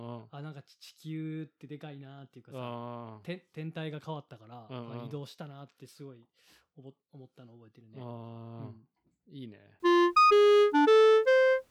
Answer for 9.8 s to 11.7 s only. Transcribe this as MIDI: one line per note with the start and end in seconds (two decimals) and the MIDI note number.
9.84 10.06 65
10.17 10.27 87
10.32 10.66 68
10.74 10.82 62
10.87 11.19 69
11.27 11.55 72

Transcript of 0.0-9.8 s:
あなんか地地球ってでかいなっていうかさ天体が変わったから、まあ、移動したなってすごい思思ったのを覚えてるね。あうーんいいね。